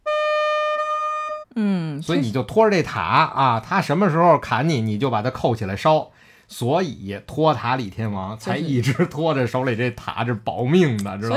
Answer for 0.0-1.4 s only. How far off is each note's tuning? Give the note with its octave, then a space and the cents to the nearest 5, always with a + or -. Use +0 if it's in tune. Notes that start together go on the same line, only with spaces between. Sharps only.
D#5 -45
D#5 -35